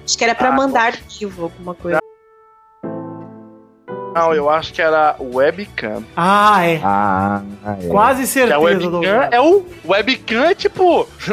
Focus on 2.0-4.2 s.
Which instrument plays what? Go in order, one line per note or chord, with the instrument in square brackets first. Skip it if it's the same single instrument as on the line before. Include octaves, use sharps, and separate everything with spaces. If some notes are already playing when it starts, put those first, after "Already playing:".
Already playing: [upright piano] A4
A2 E3 A3 C4
B2 G3 B3 B4